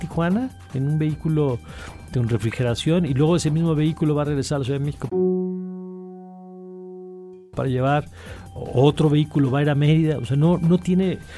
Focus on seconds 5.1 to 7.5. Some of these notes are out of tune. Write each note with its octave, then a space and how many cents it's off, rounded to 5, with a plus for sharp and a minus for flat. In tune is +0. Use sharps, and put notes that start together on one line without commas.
F#3 -10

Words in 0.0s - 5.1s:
Tijuana en un vehículo de refrigeración y luego ese mismo vehículo va a regresar a la Ciudad de México